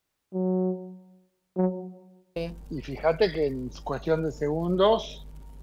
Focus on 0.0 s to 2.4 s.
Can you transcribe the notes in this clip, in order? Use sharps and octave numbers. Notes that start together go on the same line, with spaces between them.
F#3
F#3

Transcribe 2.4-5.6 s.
Y fíjate que en cuestión de segundos